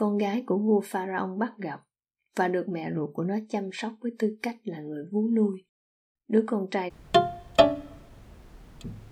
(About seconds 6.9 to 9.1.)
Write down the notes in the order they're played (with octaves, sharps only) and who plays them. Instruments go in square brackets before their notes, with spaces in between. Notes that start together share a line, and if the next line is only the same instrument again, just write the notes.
[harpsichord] F4
C#4 D4 E5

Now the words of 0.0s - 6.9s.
con gái của vua pharaoh bắt gặp, và được mẹ ruột của nó chăm sóc với tư cách là người vú nuôi. Đứa con trai